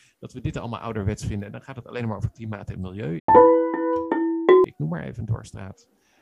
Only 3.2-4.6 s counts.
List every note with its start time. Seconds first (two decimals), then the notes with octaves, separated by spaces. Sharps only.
3.28 A5
3.35 E4 B4 B5
3.74 E4
4.11 E4
4.49 F#4